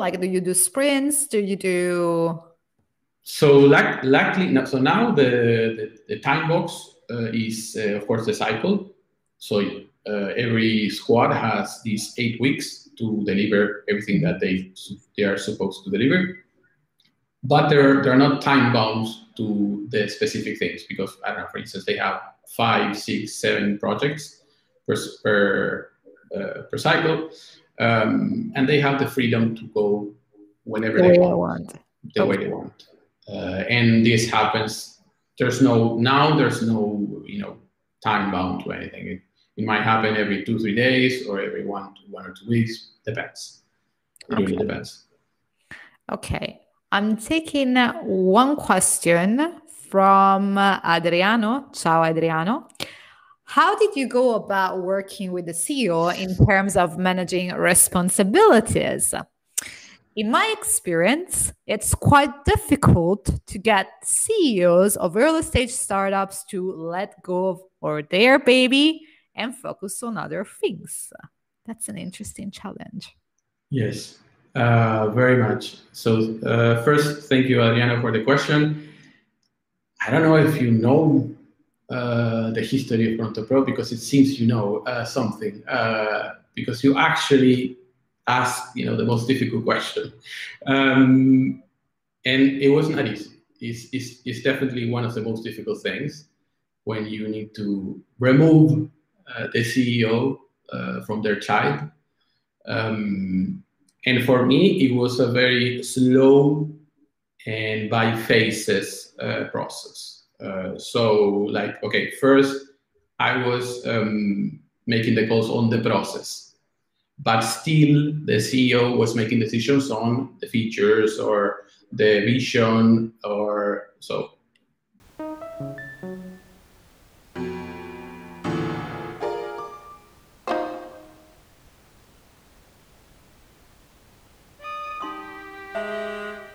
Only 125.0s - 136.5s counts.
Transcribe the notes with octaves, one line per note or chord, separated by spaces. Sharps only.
D#4
E5
C#3
A6
F#3
F2 B2
A1 E2 A#2 D3 E3
F4 G#4 A#4 D5
D6
D#4 F4 C5
D5 D#6
D#4 G4 C6 D#6
G#3 E5 A5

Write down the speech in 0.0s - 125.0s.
Like, do you do sprints? Do you do? So, like, luckily, so now the the, the time box uh, is, uh, of course, the cycle. So uh, every squad has these eight weeks to deliver everything that they they are supposed to deliver. But they're they're not time bound to the specific things because I don't know. For instance, they have five, six, seven projects per per per cycle, um, and they have the freedom to go whenever the they want, want, the okay. way they want. Uh, and this happens. There's no now. There's no you know time bound to anything. It, it might happen every two three days or every one one or two weeks. Depends. It okay. really depends. Okay, I'm taking one question from Adriano. Ciao, Adriano. How did you go about working with the CEO in terms of managing responsibilities? In my experience, it's quite difficult to get CEOs of early stage startups to let go of or their baby and focus on other things. That's an interesting challenge. Yes, uh, very much. So, uh, first, thank you, Adriana, for the question. I don't know if you know uh, the history of Pronto Pro because it seems you know uh, something uh, because you actually asked you know the most difficult question. Um, and it was not easy. It's, it's, it's, definitely one of the most difficult things when you need to remove uh, the ceo uh, from their child um, and for me it was a very slow and by phases process uh, so like, okay, first I was um, making the calls on the process, but still the CEO was making decisions on the features or the vision or so